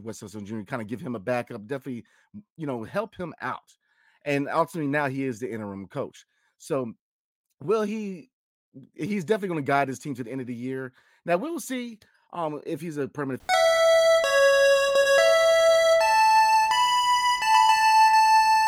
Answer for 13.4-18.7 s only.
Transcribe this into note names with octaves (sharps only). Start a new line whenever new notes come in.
F#5
E5
C#5
C#5
C#5
E5
A5
B5
A5
B5
A5
A5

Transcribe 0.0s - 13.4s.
Wes Unseld Jr. Kind of give him a backup, definitely, you know, help him out. And ultimately, now he is the interim coach. So, will he? He's definitely going to guide his team to the end of the year. Now we'll see um, if he's a permanent